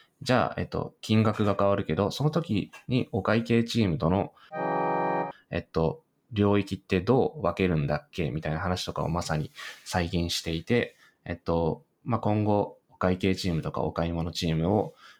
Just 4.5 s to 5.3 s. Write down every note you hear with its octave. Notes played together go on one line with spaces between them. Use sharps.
C#3 E3 F#3 D#5 G5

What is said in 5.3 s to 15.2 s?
えっと、領域ってどう分けるんだっけ？みたいな話とかをまさに再現していて、えっと、まあ、今後、お会計チームとかお買い物チームを、